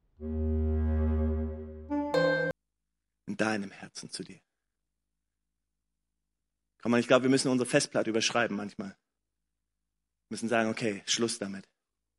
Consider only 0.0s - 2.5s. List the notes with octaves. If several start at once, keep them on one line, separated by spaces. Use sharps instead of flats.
D#2
D4
E3 C5